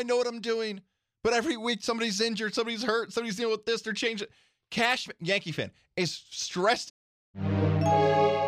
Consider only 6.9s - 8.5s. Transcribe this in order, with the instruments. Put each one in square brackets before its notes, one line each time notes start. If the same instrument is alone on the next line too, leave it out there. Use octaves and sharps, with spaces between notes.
[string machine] G2 D#3
[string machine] G#4 C#5 [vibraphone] E5 G#5